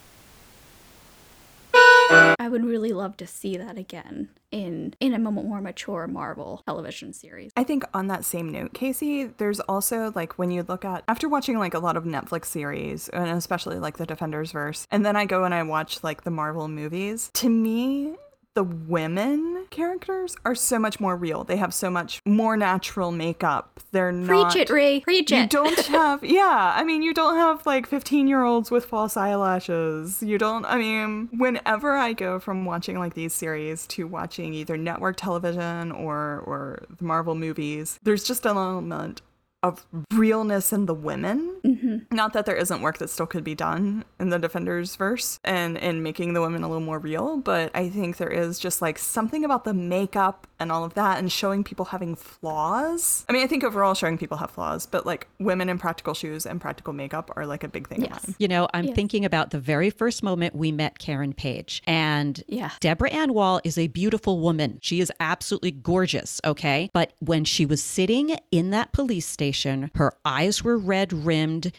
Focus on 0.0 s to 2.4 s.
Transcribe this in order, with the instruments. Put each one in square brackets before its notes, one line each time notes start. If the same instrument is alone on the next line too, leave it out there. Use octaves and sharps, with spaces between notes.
[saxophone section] A#4 B4 [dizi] F#6
[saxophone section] G2 E3